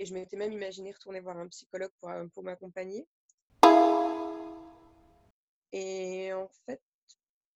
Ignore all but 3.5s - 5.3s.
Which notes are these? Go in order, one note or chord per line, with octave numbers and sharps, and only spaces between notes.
E4 G#4 F5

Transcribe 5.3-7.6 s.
Et en fait,